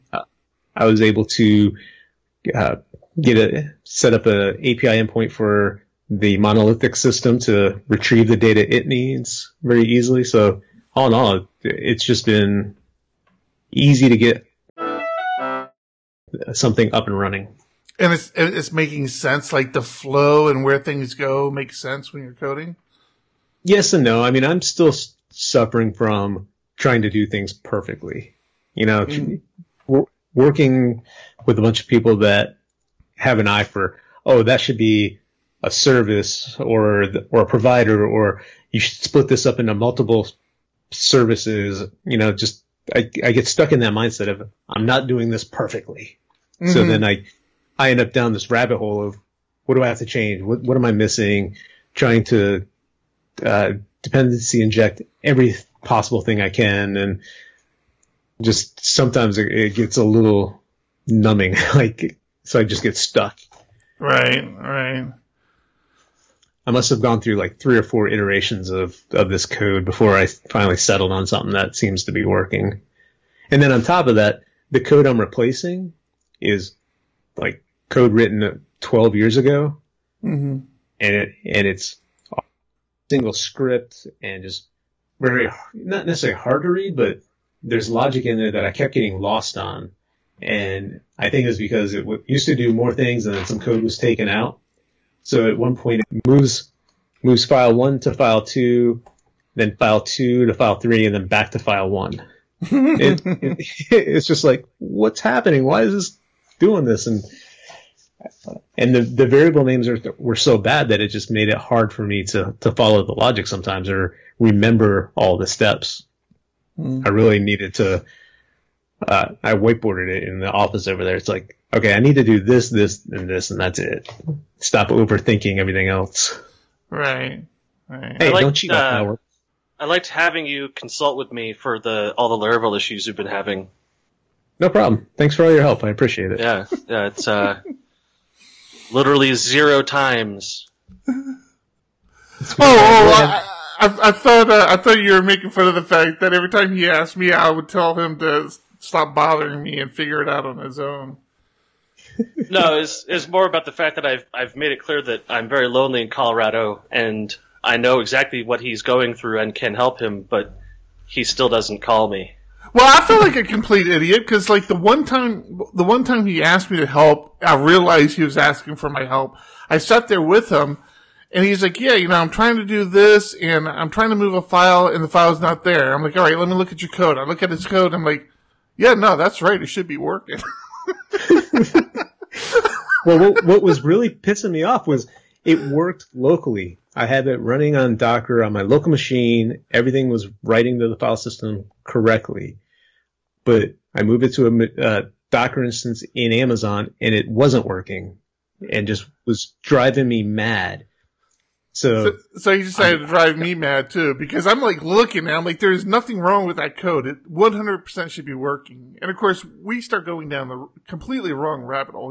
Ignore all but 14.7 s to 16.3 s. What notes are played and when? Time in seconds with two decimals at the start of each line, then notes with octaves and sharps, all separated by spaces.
14.78 A2 E3 B3 D4 E5
14.98 E5
15.18 F#5
15.37 C3 G3 C4 E5